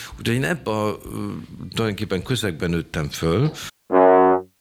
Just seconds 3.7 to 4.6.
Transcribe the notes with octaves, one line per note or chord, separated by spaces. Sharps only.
F#2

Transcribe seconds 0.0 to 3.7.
Úgyhogy én ebben a tulajdonképpen közegben nőttem föl,